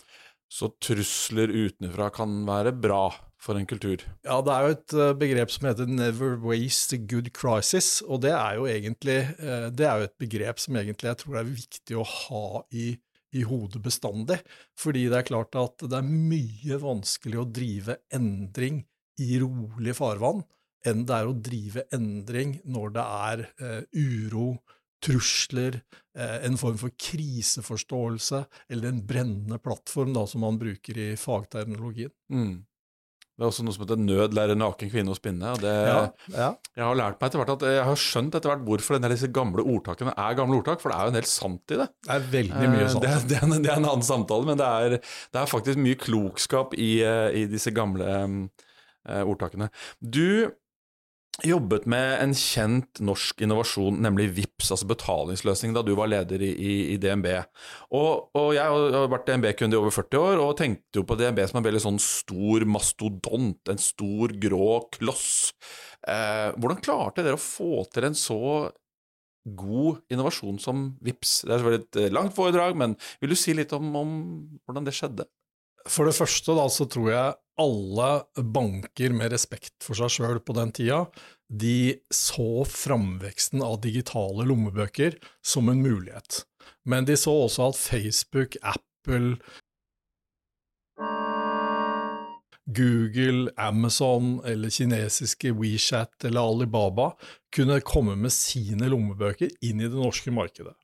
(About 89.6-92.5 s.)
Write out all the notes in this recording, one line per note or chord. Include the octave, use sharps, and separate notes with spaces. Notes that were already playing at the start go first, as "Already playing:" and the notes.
D3 G#3 A3 G4 C#5 A#5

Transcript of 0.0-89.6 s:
Så trusler utenfra kan være bra for en kultur? Ja, det er jo et eh, begrep som heter 'never waste a good crisis', og det er jo egentlig eh, det er jo et begrep som egentlig jeg tror er viktig å ha i, i hodet bestandig, fordi det er klart at det er mye vanskelig å drive endring i rolig farvann enn det er å drive endring når det er eh, uro, trusler, eh, en form for kriseforståelse, eller en brennende plattform, da, som man bruker i fagterminologien. Mm. Det er også noe som heter 'nød lærer naken kvinne å spinne'. det, ja, ja. Jeg har lært meg etter hvert at jeg har skjønt etter hvert hvorfor disse gamle ordtakene er gamle ordtak, for det er jo en del sant i det. Det er veldig mye sant. Det, er, det, er en, det er en annen samtale, men det er, det er faktisk mye klokskap i, i disse gamle um, ordtakene. Du jobbet med en kjent norsk innovasjon, nemlig VIPS, altså betalingsløsning, da du var leder i, i, DNB. Og, og, jeg har vært DNB-kunde i over 40 år, og tenkte jo på DNB som en veldig sånn stor mastodont, en stor grå kloss. Eh, hvordan klarte dere å få til en så god innovasjon som VIPS? Det er selvfølgelig et eh, langt foredrag, men vil du si litt om, om hvordan det skjedde? For det første da, så tror jeg alle banker med respekt for seg sjøl på den tida, de så framveksten av digitale lommebøker som en mulighet. Men de så også at Facebook, Apple,